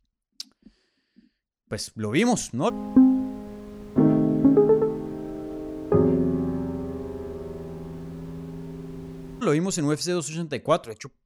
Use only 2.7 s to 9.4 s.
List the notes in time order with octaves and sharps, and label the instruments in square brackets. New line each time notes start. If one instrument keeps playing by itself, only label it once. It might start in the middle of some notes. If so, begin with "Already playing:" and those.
Already playing: [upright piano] G#3 C4
[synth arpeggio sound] C4
[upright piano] C3 D#3 A3 D#4
[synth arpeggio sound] C#4
G#4
A4
A4
[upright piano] E2 C3 F#3 [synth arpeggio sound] G#4